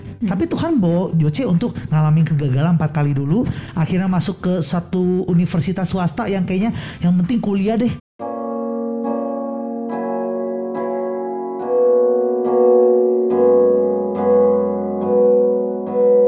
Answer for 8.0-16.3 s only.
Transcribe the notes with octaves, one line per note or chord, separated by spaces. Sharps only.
A#2 A#3 C#4
A#2 A#3 C#4
C#3 F#3 C#4 E4
C#3 F#3 C#4 E4
B2 A#3 C#4 F#4
B2 A#3 C#4 F#4
F#2 C#3 G#3 B3
F#2 C#3 G#3 B3
G#2 F#3 B3
G#2 F#3 B3